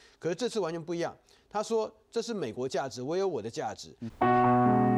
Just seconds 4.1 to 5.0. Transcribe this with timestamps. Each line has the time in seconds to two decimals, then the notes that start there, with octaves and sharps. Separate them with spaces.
4.21 B2 F#4
4.44 B2
4.65 C#2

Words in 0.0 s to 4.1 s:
可是这次完全不一样，他说这是美国价值，我有我的价值。